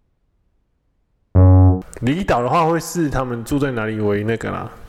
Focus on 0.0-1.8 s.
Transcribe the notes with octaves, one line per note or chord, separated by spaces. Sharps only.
F#2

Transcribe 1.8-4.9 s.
离岛的话会视他们住在哪里为那个啦，